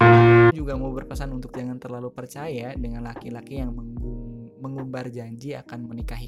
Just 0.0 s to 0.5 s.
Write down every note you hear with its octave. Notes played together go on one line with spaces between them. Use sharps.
A#2